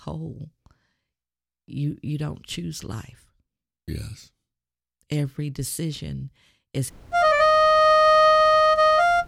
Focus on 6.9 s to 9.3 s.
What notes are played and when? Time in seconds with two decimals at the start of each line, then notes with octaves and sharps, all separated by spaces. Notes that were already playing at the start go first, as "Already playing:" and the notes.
7.13 F5
7.22 D#5
7.31 D5
7.40 D#5
8.77 D#5
8.98 F5